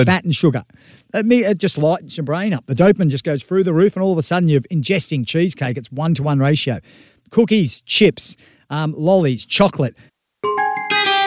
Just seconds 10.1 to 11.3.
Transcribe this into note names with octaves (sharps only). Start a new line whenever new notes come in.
G#4 C6
G5 G#5 G#6
C7
G#4 G6 B6
G4